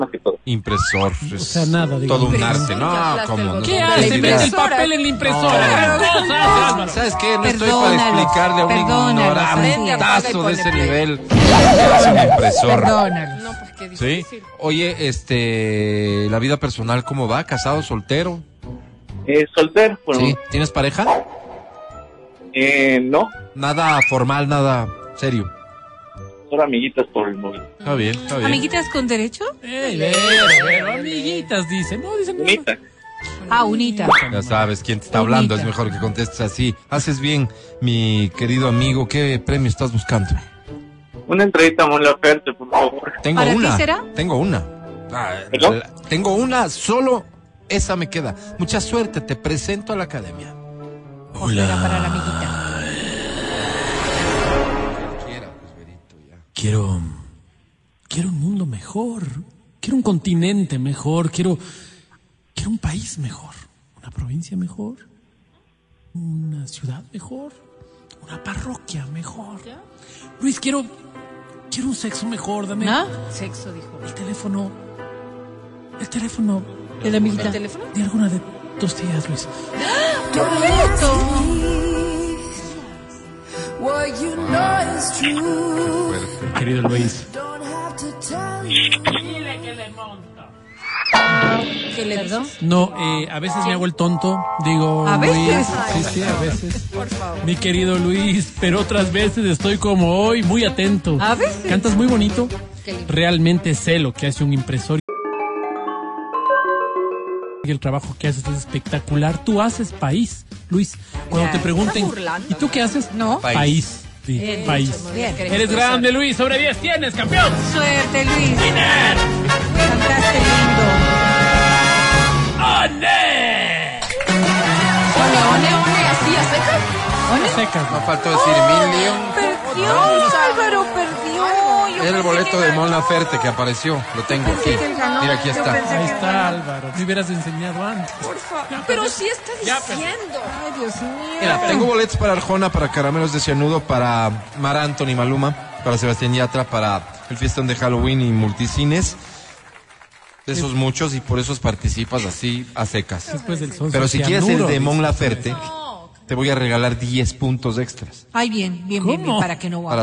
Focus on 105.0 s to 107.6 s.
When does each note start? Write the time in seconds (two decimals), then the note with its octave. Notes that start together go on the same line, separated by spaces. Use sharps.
105.09 G#4
105.25 D#4
105.33 A#5
105.39 G#4 G#5
105.56 D#4
105.63 F#5
105.71 D#4
105.76 D#6
105.87 D#4 C#6
106.03 D#4
106.18 D#4
106.33 A#4 C6
106.46 C6
106.50 C#5
106.56 C#6
106.64 F#4 C6
106.81 A#4
106.96 F#4
107.11 A#4
107.27 F#4
107.43 A#4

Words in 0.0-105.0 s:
más que todo. Impresor. O sea, nada, Todo un digamos. arte. No, hablaste ¿cómo? ¿Qué no hace? te Mete el papel en la impresora. No. ¿Sabes qué? No estoy para explicarle a un ignorantazo de ese nivel. Es un impresor. Perdónalo. No, pues qué ¿Sí? difícil. Oye, este, la vida personal, ¿cómo va? ¿Casado, soltero? Eh, soltero, bueno, ¿Sí? ¿Tienes pareja? Eh, no, Nada formal, nada serio. solo amiguitas por el móvil. Está bien, está bien. ¿Amiguitas con derecho? Ey, Vero, Vero, amiguitas, dice. No, dice no. Bonita. Ah, unita. Ya sabes quién te está hablando, es mejor que contestes así. Haces bien, mi querido amigo, ¿qué premio estás buscando? Una entrevista muy oferta, por favor. Tengo ¿Para ti una. será? Tengo una. Ah, tengo una, solo esa me queda. Mucha suerte, te presento a la academia. Era para la amiguita. quiero. Quiero un mundo mejor. Quiero un continente mejor. Quiero. Quiero un país mejor. Una provincia mejor. Una ciudad mejor. Una parroquia mejor. Luis, quiero. Quiero un sexo mejor. Dame ¿Ah? Sexo, dijo. el teléfono. El teléfono De la amiguita. ¿El teléfono? de alguna de tus tías, Luis. What you know is true. Mi querido Luis. Don't have to tell you. ¿Qué le ¿Perdón? No, eh, a veces me hago el tonto, digo ¿A Luis. veces? Sí, sí, a veces. Mi querido Luis, pero otras veces estoy como hoy, muy atento. ¿A veces? Cantas muy bonito. Realmente sé lo que hace un impresor